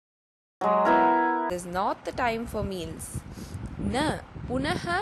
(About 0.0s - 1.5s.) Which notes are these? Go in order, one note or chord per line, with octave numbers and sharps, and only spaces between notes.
F#3 G#3
B3 E4 A#4